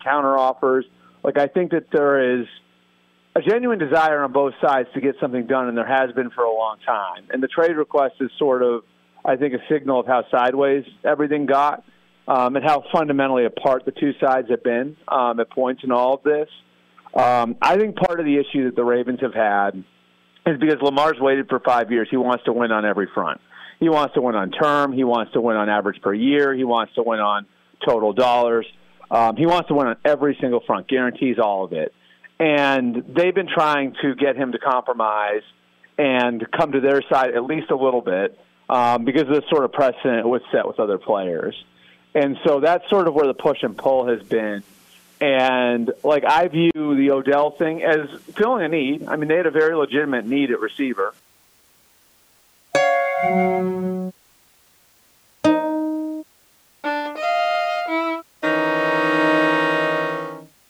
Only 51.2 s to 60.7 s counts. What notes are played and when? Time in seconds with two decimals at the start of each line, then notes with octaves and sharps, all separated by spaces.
52.75 C#5 F5 F#5
53.22 F#3
55.44 D#4
56.84 D4
57.18 D#5 F5
57.88 E4
58.43 D#3 E3 C#4 D#4 D#5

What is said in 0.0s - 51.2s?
counter offers. Like I think that there is a genuine desire on both sides to get something done, and there has been for a long time. And the trade request is sort of, I think, a signal of how sideways everything got um, and how fundamentally apart the two sides have been um, at points in all of this. Um, I think part of the issue that the Ravens have had is because Lamar's waited for five years. He wants to win on every front. He wants to win on term. He wants to win on average per year. He wants to win on total dollars. Um, he wants to win on every single front, guarantees all of it. And they've been trying to get him to compromise and come to their side at least a little bit um, because of the sort of precedent it was set with other players. And so that's sort of where the push and pull has been. And like I view the Odell thing as filling a need. I mean, they had a very legitimate need at receiver,